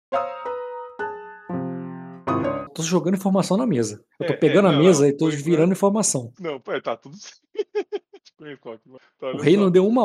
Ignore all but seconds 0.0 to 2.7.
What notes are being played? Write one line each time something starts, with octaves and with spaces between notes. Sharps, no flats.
C5 C#5 F5 A#5 D#6 E6
B4 A#5
G#4 A5 F#6
C3 F3
G#1 C3 E4 F4 C#6 D#6
C#2 D4 C#5 C6